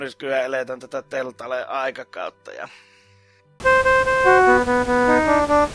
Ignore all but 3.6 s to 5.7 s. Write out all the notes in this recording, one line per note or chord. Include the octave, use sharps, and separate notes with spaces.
C5
C5
C5
F#4
B3
B3
B3
D#4
D4
D4